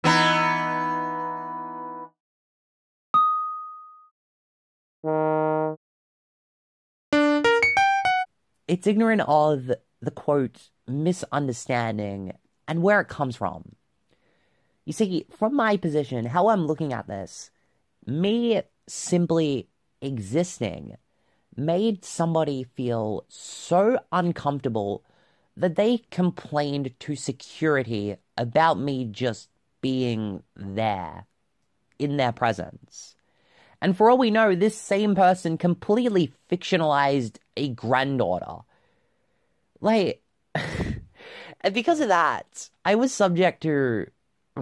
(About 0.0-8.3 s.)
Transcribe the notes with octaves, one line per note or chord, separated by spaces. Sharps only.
E3 B3 D#4
D#6
D#3
D4
A#4
C#7
G5
F#5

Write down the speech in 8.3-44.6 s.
It's ignorant of the quote misunderstanding and where it comes from. You see, from my position, how I'm looking at this, me simply existing made somebody feel so uncomfortable that they complained to security about me just being there in their presence. And for all we know, this same person completely fictionalized a granddaughter. Like, and because of that, I was subject to,